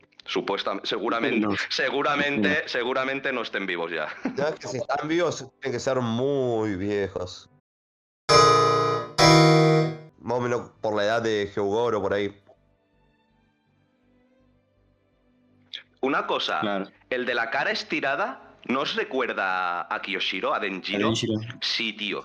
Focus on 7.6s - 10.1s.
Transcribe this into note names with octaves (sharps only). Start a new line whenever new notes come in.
A#1 D3 G#4 D5
D#3 A#3 E4 F#4 B4 D5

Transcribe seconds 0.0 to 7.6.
Supuestamente, seguramente, No. seguramente, seguramente no estén vivos ya. Ya es que si están vivos tienen que ser muy viejos.